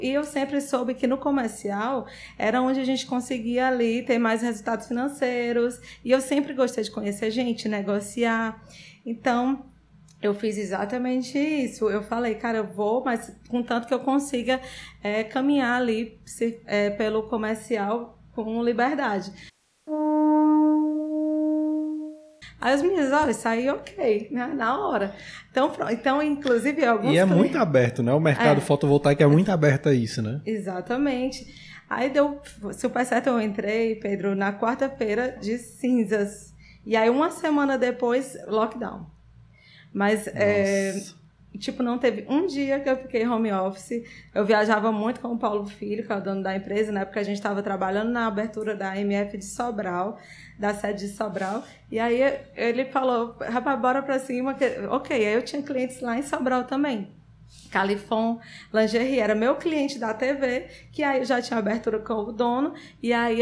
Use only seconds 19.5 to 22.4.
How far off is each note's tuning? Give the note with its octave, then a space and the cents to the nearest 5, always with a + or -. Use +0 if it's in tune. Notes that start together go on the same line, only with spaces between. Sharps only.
D#4 -35
D#4 -20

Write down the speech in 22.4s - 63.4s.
Aí os meninos, olha, isso aí ok, né? Na hora. Então, então inclusive, alguns. E é clientes... muito aberto, né? O mercado é. fotovoltaico é muito aberto a isso, né? Exatamente. Aí deu super certo, eu entrei, Pedro, na quarta-feira de cinzas. E aí, uma semana depois, lockdown. Mas. É, tipo, não teve um dia que eu fiquei home office. Eu viajava muito com o Paulo Filho, que é o dono da empresa, na época a gente estava trabalhando na abertura da MF de Sobral, da sede de Sobral. E aí ele falou, rapaz, bora pra cima. Ok, aí eu tinha clientes lá em Sobral também. Califon Lingerie. Era meu cliente da TV, que aí já tinha abertura com o dono, e aí